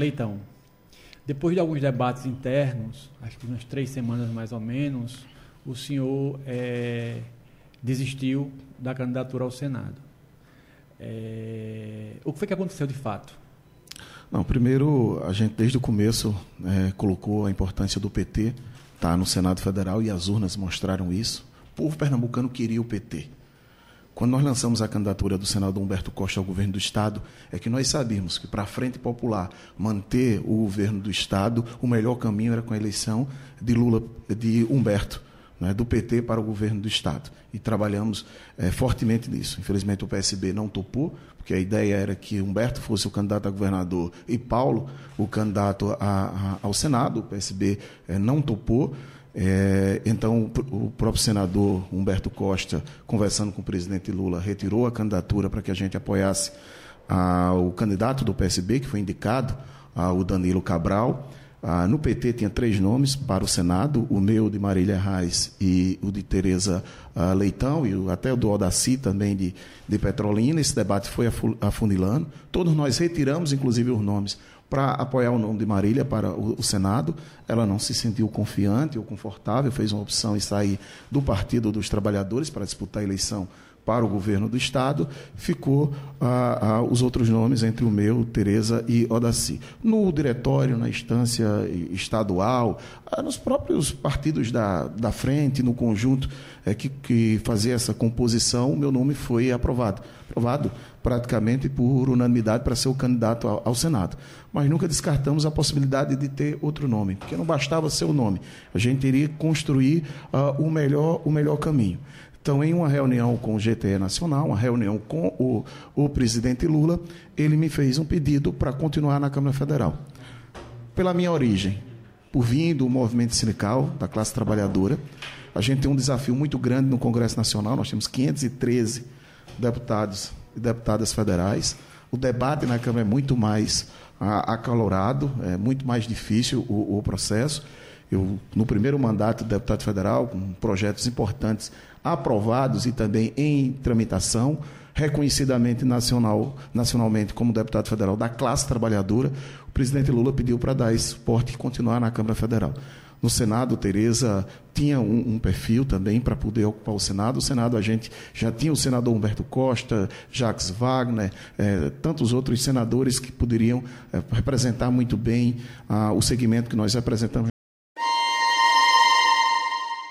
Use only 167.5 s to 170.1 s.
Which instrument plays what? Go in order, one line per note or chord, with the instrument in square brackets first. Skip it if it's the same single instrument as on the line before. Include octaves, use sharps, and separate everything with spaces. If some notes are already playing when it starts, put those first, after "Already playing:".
[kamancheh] A#5 C6